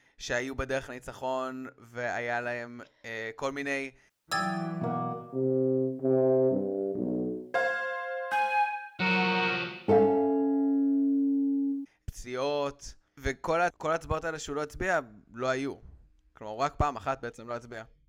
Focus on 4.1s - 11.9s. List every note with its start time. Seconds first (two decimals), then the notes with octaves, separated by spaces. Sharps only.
4.32 E3 F#3 D5 G5 D#6 E6 G#6 A6
4.81 B2 A#3 F#5
5.33 C3
6.02 C3
6.51 G2
6.95 B1
7.54 C5 F5 G#6
8.32 G#5 G6
9.00 F3 F#3 F#4 A#4 F#5
9.88 C#4 A4 E5 F5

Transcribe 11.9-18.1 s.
פציעות, וכל ההצבעות האלה שהוא לא הצביע, לא היו. כלומר, רק פעם אחת בעצם לא הצביע.